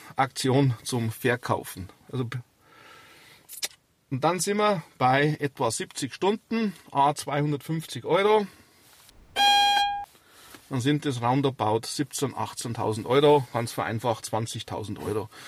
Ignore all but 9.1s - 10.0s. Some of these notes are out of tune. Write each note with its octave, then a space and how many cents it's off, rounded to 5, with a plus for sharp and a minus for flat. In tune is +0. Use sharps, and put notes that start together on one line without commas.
G#5 -40